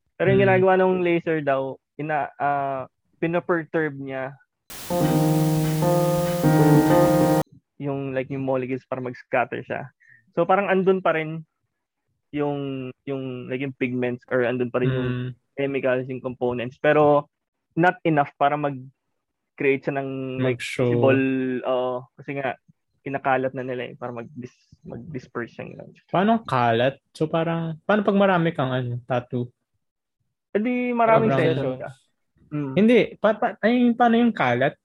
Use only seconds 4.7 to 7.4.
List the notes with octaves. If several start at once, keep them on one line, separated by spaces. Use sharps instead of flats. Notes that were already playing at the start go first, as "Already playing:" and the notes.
F3
D#3
D#3
F3
D#3
D3
D#3
F3
F3
D#3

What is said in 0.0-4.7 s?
Pero yung Hmm. ginagawa ng laser daw, ina, ah, pinaperturb niya